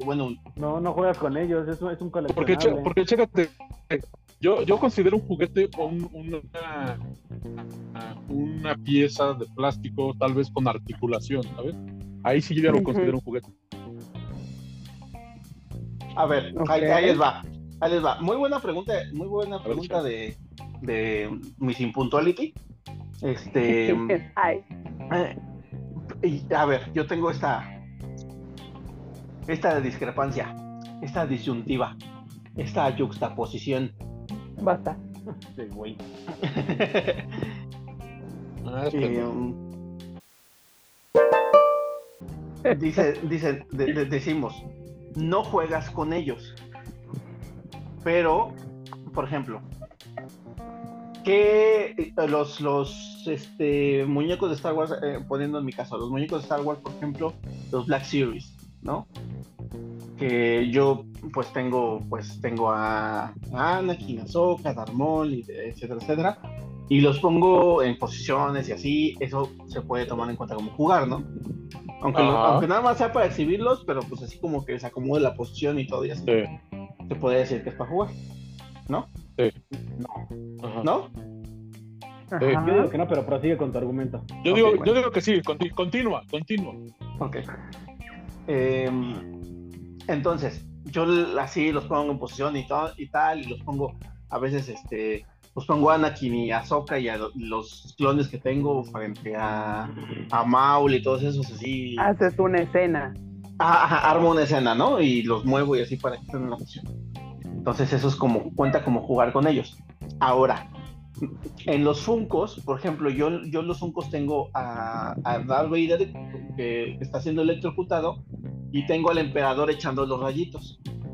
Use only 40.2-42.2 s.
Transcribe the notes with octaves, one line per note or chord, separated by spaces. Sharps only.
A#4 C5 D5
C5 D#5 A5
D5